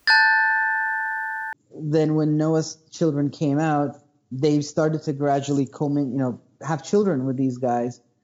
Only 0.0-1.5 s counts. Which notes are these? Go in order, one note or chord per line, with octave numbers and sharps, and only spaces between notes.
A5 F#6 G6 A6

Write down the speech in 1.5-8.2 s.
Then when Noah's children came out, they started to gradually coming, you know, have children with these guys,